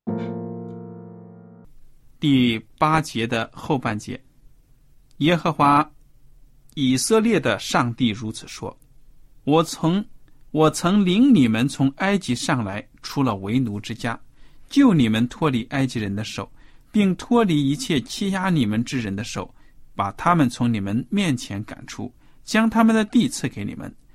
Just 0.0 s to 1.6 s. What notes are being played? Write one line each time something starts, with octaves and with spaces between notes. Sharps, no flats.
A2 F3 A#3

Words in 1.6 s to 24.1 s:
第八节的后半节，耶和华以色列的上帝如此说：“我曾我曾领你们从埃及上来，出了为奴之家，救你们脱离埃及人的手，并脱离一切欺压你们之人的手，把他们从你们面前赶出，将他们的地赐给你们，